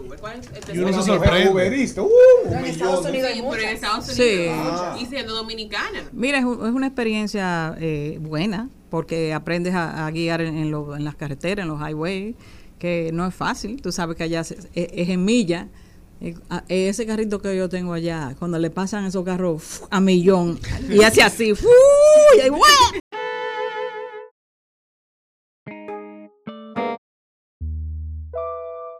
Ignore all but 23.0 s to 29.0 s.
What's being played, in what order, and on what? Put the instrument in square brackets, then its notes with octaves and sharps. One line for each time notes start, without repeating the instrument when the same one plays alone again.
[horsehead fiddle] A4 B4
[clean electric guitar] G#3 D#4
[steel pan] G#4
[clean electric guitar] A3 D5
[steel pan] G#3 B3 D5 [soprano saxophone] A#3 [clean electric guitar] D4 G4 E5
[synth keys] D#2
B4 E5 D6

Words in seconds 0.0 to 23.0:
Uber. ¿Cuál es el Y uno se testimonio? sorprende. Uberista, uh, en Estados. Unidos Sí, pero en Estados Sí. Unidos. Ah. Y siendo dominicana. Mira, es, un- es una experiencia eh, buena porque aprendes a, a guiar en, en lo- en las carreteras, en los highways, que no es fácil. Tú sabes que allá se- es, es en milla. Eh, a- Ese carrito que yo tengo allá, cuando le pasan esos carros a millón y hace así, y